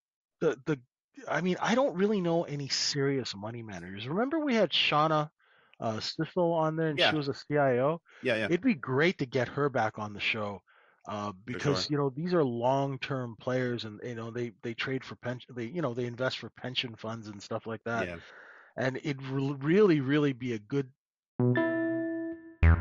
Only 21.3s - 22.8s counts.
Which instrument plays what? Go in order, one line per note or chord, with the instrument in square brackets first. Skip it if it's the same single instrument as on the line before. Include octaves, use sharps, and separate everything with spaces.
[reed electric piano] B2
E4 A6
[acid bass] E2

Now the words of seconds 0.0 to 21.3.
the the I mean, I don't really know any serious money managers. Remember we had Shauna uh, Sissel on there, and Yeah. she was a CIO. Yeah, yeah, It'd be great to get her back on the show uh, because sure. you know these are long-term players, and you know they they trade for pension, they you know they invest for pension funds and stuff like that. yeah, And it'd re- really, really be a good,